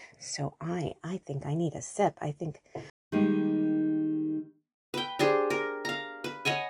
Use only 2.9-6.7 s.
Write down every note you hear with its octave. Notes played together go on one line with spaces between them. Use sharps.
D#3 G3 G#3 A#3 D#4
B4 G5
D4 G4 G#4 C5
A#4
F5 A#5
B4
C#5 D#5 F#5 G#5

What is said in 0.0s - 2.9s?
so I I think I need a sip. I think